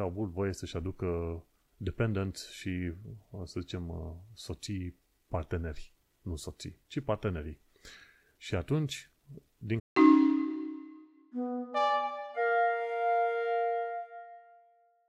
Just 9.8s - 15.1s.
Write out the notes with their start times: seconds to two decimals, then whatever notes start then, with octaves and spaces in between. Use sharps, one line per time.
9.96 C#4 D#4 F#4
11.33 B3
11.74 D5 G#5
12.36 A#4 F5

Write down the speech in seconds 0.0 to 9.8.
au avut voie să-și aducă dependent și, să zicem, uh, soții parteneri. Nu soții, ci partenerii. Și atunci, din